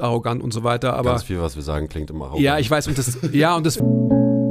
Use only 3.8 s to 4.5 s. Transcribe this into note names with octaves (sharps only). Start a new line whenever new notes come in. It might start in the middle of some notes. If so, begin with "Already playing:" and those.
Already playing: B2 A3 C#4
B2 A3 C#4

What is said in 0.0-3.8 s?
arrogant und so weiter, aber. Ganz viel, was wir sagen, klingt immer arrogant. Ja, ich weiß, und das, ja, und das